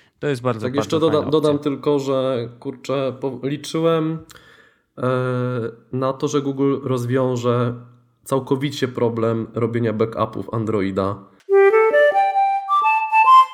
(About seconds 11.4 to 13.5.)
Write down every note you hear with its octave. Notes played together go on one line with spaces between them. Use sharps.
G4
A4
D5
G5
G5
D6
A5
A5
C6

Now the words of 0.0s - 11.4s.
To jest bardzo Tak, bardzo jeszcze doda, dodam tylko, że kurczę, liczyłem e, na to, że Google rozwiąże całkowicie problem robienia backupów Androida